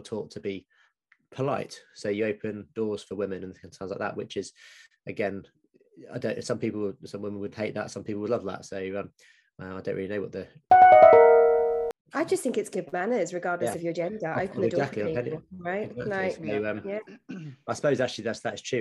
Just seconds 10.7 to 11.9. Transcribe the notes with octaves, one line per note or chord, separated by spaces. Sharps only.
F#5
F#5
D#5
E5
A#4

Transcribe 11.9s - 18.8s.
I just think it's good manners, regardless yeah. of your gender. Oh, open the door exactly, for people, right? Exactly. so, um, yeah. I suppose actually that's that's true.